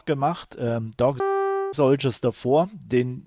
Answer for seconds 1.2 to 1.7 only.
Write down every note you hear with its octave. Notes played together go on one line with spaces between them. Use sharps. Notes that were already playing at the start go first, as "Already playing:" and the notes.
Already playing: G4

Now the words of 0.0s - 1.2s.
gemacht. Ähm, Dog